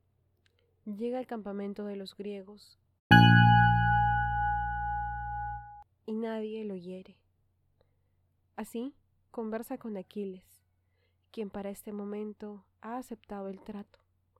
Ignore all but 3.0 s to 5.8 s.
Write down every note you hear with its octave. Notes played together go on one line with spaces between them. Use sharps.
A#1 G#5 F#6